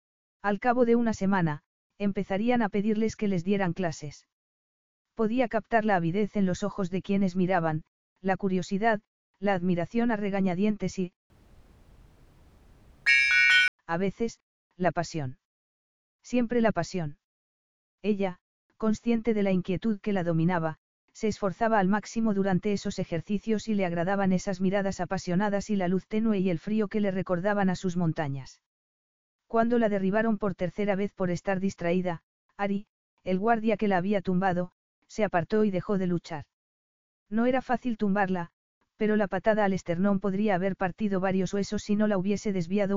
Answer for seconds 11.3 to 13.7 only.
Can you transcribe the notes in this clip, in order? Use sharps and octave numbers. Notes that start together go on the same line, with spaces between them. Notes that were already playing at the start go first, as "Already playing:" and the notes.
G#6 A#6 C#7 D7 E7 F7
F#6
F#6 A#6 D7 G7